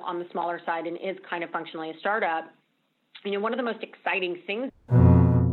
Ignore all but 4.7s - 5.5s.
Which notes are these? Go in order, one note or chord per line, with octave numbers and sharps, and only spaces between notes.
F2 B2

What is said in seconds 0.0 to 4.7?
on the smaller side and is kind of functionally a startup, you know, one of the most exciting things